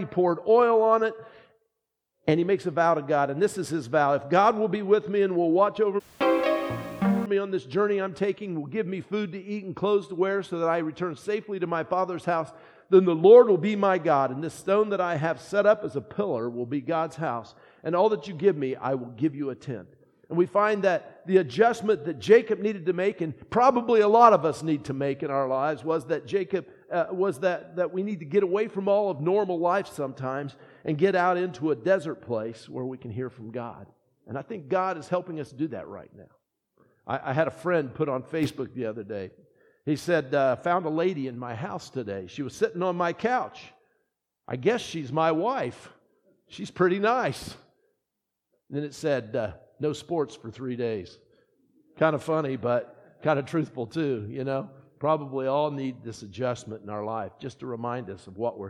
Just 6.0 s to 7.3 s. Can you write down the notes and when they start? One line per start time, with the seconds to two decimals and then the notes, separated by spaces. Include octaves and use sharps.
6.21 C#4 E4 G4 C5
6.43 C#5 D#5
6.70 A#1
7.02 G3 A#3